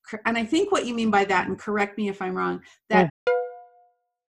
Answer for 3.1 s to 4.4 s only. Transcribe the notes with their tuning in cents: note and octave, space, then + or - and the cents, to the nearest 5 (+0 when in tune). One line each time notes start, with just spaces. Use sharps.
B4 +0 F5 +30